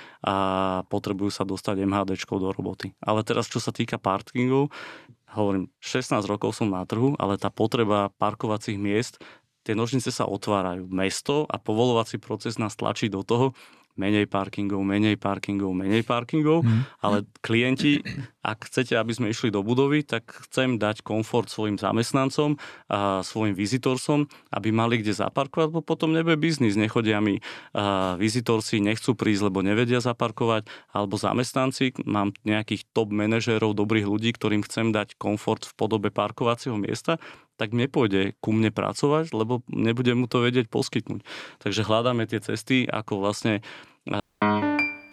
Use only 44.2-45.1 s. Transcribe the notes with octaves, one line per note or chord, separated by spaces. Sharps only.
G#2
D4
D7